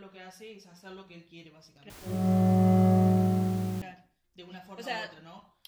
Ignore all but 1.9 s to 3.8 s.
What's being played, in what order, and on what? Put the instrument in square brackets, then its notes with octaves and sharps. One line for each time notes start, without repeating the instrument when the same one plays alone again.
[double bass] G#2 F#3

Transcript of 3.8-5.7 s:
Claro. De una forma O sea, u otra, ¿no?